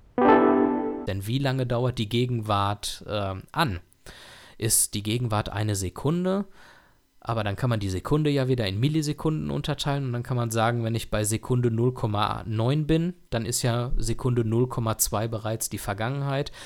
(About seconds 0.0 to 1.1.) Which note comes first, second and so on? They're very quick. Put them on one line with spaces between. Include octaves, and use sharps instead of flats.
B3 G4 D4 A4 E4